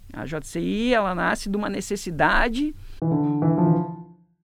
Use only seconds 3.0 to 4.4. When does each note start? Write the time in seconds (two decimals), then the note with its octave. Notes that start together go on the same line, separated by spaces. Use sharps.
3.02 E3
3.11 D3
3.42 E3
3.58 F3
3.66 E3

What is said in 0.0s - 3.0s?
A JCI ela nasce de uma necessidade